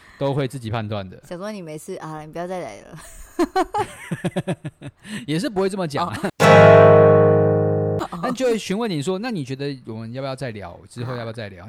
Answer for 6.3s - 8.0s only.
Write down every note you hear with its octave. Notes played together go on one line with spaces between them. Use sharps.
G#2 D#3 F3 F#4 E5